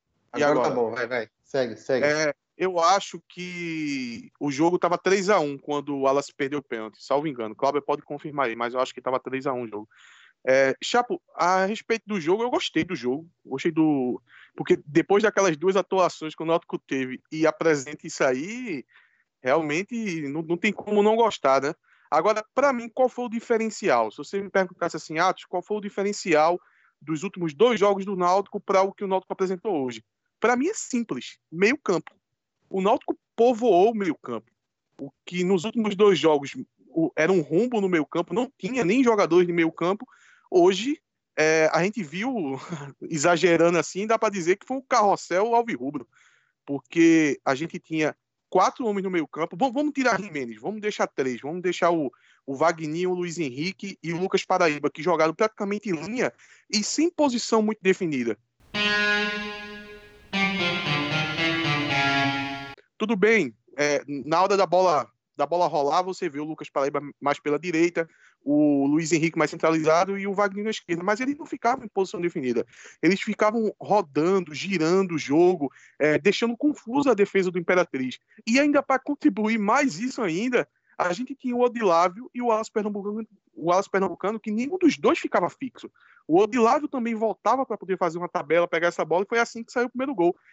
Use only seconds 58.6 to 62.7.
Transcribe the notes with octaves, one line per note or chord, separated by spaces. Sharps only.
G#3
G3
F3
D3
D#3
E3
D3
C#3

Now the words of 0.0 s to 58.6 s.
Agora, e agora tá bom, vai, vai. Segue, segue. É, eu acho que o jogo estava 3 a 1 quando o Wallace perdeu o pênalti, salvo engano. Cláudio pode confirmar aí, mas eu acho que estava 3 a 1 o jogo. É, Chapo, a respeito do jogo, eu gostei do jogo. Gostei do. Porque depois daquelas duas atuações que o Náutico teve e apresenta isso aí, realmente não, não tem como não gostar, né? Agora, para mim, qual foi o diferencial? Se você me perguntasse assim, Atos, qual foi o diferencial dos últimos dois jogos do Náutico para o que o Náutico apresentou hoje? Para mim é simples, meio campo o Náutico povoou o meio-campo. O que nos últimos dois jogos o, era um rumbo no meio-campo, não tinha nem jogadores de meio-campo. Hoje é, a gente viu, exagerando assim, dá para dizer que foi um carrossel alvirrubro, porque a gente tinha quatro homens no meio-campo. Bom, vamos tirar Jimenez, vamos deixar três, vamos deixar o, o Wagninho, o Luiz Henrique e o Lucas Paraíba, que jogaram praticamente em linha e sem posição muito definida.